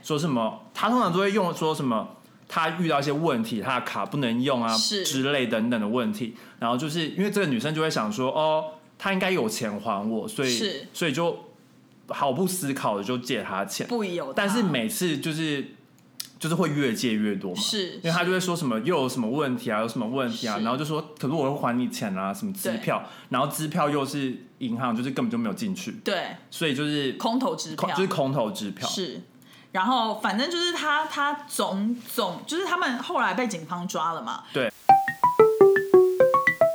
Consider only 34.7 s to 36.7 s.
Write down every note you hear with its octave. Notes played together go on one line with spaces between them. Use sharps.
G5
A#6
B5
A4
G4
A6
F#4
C5
C#6
B6
E5